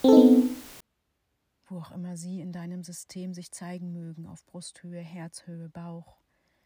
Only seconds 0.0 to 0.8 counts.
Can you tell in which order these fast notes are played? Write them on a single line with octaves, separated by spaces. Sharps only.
C4 A4 D#4 B3